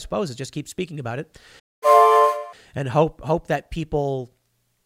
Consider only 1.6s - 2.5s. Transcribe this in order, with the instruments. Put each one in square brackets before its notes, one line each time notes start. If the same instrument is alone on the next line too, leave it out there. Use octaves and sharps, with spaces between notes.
[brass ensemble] A4 D5 F5 [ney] C6